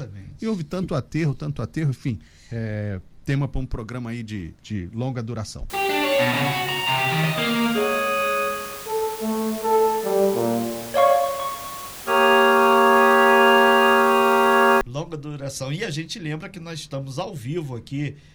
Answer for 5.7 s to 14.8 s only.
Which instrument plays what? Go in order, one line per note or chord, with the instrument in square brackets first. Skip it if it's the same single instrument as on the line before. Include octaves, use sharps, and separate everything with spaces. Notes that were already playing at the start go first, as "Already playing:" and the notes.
[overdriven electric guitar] G4
D4
C#5
B2
C#3
F#4
A#5
C3
G4
D#3
D#5
A#3
[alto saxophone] G#3 [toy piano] G#4 D#5 F#5 [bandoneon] C#5 F#6 [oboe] D#6
[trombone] A4
A3
A4
G3
A#2
[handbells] C#5 D5 F5 C#6
C#6
[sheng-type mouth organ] A#3 G4 C#5 D#6 F6